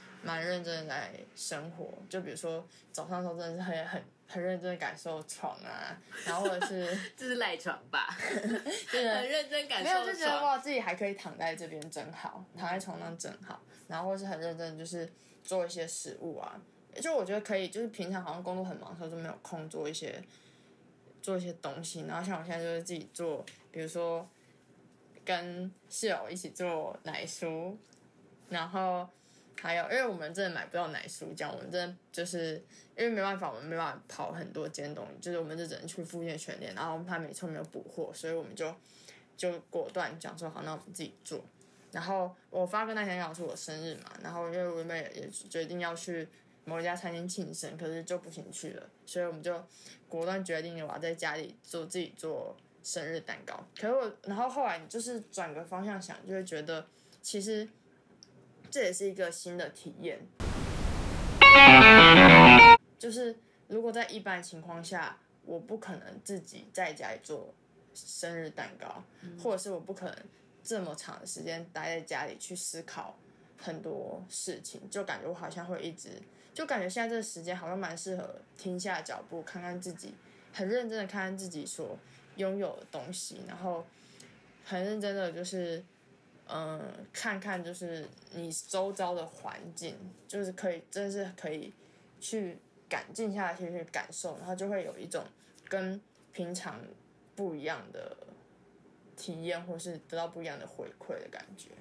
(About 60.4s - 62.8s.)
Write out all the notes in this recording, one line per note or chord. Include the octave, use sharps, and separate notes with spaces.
C#5
C#4
C3
A3
E3
F#2
E2
B2
A#4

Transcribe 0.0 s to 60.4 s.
蛮认真的在生活。就比如说早上的时候，真的是很很很认真的感受床啊，然后或者是 这是赖床吧，对， 很认真感受。没有就觉得哇，自己还可以躺在这边真好，躺在床上真好。然后或是很认真，就是做一些食物啊。就我觉得可以，就是平常好像工作很忙的时候就没有空做一些做一些东西。然后像我现在就是自己做，比如说。跟室友一起做奶酥，然后还有，因为我们真的买不到奶酥酱，我们真的就是因为没办法，我们没办法跑很多间东西，就是我们就只能去附近的全联，然后怕每次没有补货，所以我们就就果断讲说好，那我们自己做。然后我发个那天刚好是我生日嘛，然后因为我妹也决定要去某一家餐厅庆生，可是就不行去了，所以我们就果断决定我要在家里做自己做。生日蛋糕，可是我，然后后来就是转个方向想，就会觉得其实这也是一个新的体验。